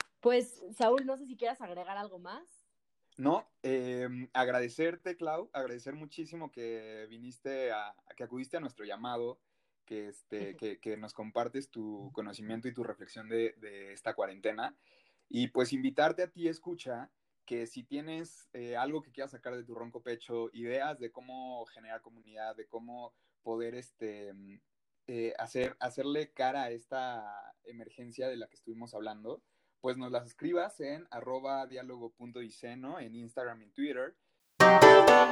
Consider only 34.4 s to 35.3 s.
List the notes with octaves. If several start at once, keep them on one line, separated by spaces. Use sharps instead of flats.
F#3 D#4 G4
D4 E4 G4 A4
A3 B3 D4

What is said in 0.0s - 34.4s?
Pues, Saúl, no sé si quieras agregar algo más. No, em, agradecerte, Clau, agradecer muchísimo que viniste a, que acudiste a nuestro llamado, que, este, que, nos compartes tu conocimiento y tu reflexión de, de, esta cuarentena. Y pues invitarte a ti, escucha, que si tienes eh, algo que quieras sacar de tu ronco pecho, ideas de cómo generar comunidad, de cómo poder este, eh, hacer, hacerle cara a esta emergencia de la que estuvimos hablando, pues nos las escribas en arroba diálogo.diceno en Instagram y en Twitter.